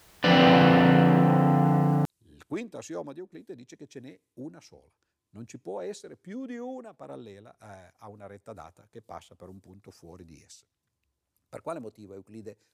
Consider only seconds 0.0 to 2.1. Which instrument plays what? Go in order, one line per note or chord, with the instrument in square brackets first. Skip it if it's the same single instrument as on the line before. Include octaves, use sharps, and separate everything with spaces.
[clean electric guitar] D3 F3 C4 B4 D5